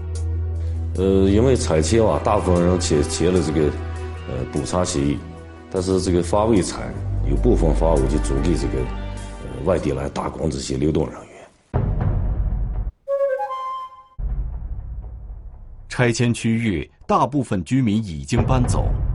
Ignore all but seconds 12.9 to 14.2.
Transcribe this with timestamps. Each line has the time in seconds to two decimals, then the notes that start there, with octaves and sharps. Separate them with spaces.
13.08 C#5
13.18 C#5
13.28 C5
13.38 G#5
13.49 C6